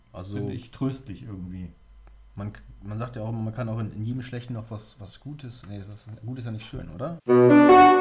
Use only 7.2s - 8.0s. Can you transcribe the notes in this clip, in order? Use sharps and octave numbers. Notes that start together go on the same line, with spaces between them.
B2
D4
F#4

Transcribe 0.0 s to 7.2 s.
Also, Finde ich tröstlich irgendwie. man, man sagt ja auch, immer, man kann auch in, in jedem Schlechten noch was, was Gutes. Nee, das ist, gut ist ja nicht schön, oder?